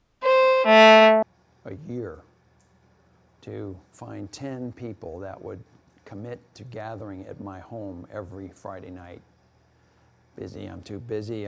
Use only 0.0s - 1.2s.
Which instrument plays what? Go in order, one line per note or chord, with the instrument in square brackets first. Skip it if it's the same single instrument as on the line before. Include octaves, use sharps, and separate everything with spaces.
[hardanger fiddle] C5
A3